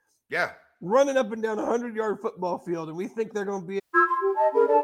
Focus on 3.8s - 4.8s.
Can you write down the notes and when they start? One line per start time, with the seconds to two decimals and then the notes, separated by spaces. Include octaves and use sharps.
3.94 F4 C6 E6 G#6
4.07 C6
4.21 G4
4.35 D#5 A5
4.54 C#4 G#4 A#4 B5
4.68 D4 A4 D5 A5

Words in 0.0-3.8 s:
yeah. running up and down a 100 yard football field and we think they're going to be